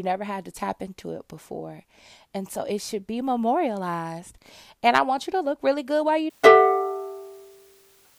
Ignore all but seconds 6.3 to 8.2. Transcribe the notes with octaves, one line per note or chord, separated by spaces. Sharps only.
G4 A4 E5 F#5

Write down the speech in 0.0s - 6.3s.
you never had to tap into it before. And so it should be memorialized. And I want you to look really good while you